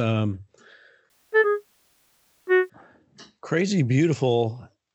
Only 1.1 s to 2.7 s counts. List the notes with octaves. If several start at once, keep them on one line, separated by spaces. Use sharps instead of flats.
A4
G#4
F#4